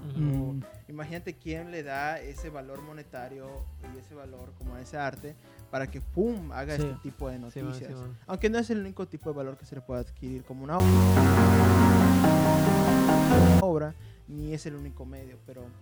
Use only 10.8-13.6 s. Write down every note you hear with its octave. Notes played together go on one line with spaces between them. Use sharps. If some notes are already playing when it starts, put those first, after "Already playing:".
Already playing: F#2 F#3
A#3
C2
A#2
F#3
A#3
C4
D#3
D#3
G3
C4
D#3
F2 B3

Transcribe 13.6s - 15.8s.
obra, ni es el único medio, pero